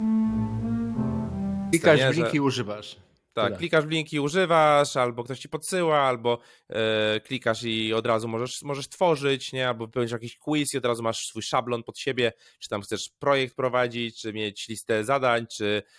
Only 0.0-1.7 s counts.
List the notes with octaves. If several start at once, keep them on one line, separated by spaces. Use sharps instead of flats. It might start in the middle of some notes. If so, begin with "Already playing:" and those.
Already playing: A3
A#1 A2
A#3
F1 E2 C3 A3
G3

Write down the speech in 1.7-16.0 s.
Klikasz nie, w link że... i używasz. Tak, Tyle. klikasz w link i używasz, albo ktoś ci podsyła, albo e, klikasz i od razu możesz, możesz tworzyć, nie? Albo pełnisz jakiś quiz i od razu masz swój szablon pod siebie, czy tam chcesz projekt prowadzić, czy mieć listę zadań, czy